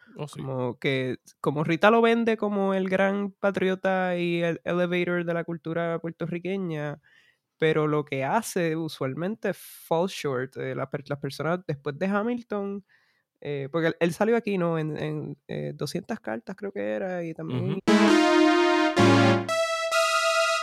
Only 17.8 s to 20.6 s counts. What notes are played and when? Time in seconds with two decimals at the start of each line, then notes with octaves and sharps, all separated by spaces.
17.88 G#3 A3 E4
18.08 D#4 F4
18.97 A2 G3 C#4 F4
19.49 E5
19.92 E5 D#6 F6